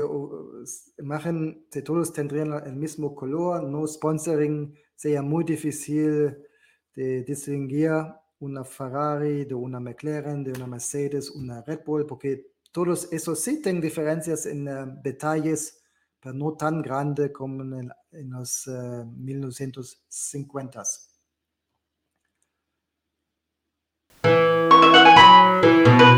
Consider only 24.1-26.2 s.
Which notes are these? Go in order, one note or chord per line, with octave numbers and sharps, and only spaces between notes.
E3
C#6
E5
F#5
G#5
F#3 B5
E3
B2
B4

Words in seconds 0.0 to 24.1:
uh, si todos tendrían el mismo color, no sponsoring, sería muy difícil de distinguir una Ferrari de una McLaren, de una Mercedes, una Red Bull, porque todos esos sí tienen diferencias en uh, detalles, pero no tan grandes como en los uh, eh, 1950s.